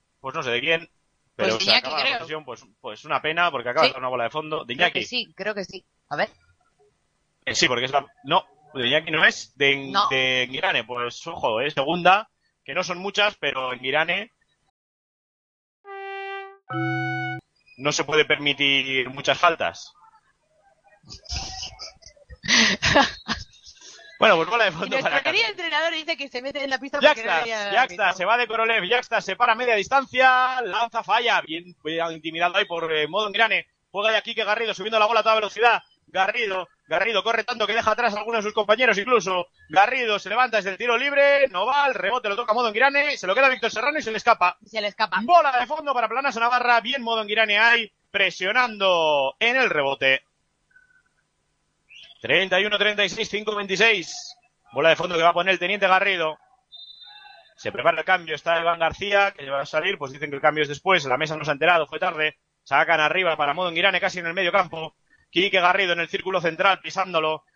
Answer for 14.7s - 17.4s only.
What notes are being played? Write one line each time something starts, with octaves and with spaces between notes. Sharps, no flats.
G4
C3 E4 F#5